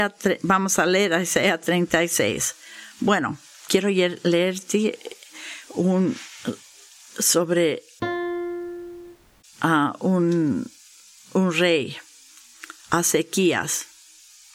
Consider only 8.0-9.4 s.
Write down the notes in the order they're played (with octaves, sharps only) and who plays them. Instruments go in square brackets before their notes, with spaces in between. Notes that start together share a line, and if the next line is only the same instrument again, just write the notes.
[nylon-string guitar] F4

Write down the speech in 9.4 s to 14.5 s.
uh, un, un rey, Asequías,